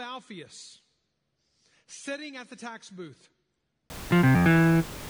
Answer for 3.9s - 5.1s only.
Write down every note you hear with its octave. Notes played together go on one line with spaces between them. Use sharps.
F3
C3
F2
E3